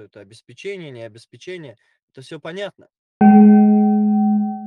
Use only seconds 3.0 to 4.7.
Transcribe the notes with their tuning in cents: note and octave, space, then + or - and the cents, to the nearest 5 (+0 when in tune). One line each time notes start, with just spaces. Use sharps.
G#3 +20 G5 -40